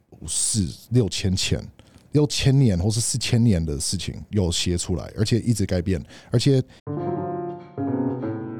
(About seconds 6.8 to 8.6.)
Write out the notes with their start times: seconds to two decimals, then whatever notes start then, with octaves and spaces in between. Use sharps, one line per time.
6.87 D3
6.97 F3
7.07 F#3
7.17 F3
7.77 C#3
7.87 B2
7.93 C3
8.08 B2
8.22 A2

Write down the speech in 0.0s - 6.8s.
五四六千前。六千年或是四千年的事情有写出来，而且一直改变，而且